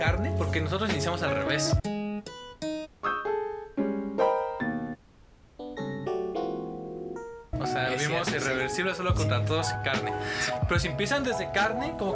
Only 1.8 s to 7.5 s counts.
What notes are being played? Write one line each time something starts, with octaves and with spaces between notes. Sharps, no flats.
G#3
B4
D#4
C#6 D#6 E6 G6
G#4 A4
G3 G#3 C#4
A#4 C5 D#5 G5 A#5 B5
D#2 B2 A6
B3 D4
C#2 G2 C3 C#4 A4 A#6
F#3 A3 F#4 G4 D5
E3 G#3 A#3 C4 F4 F#4
A#4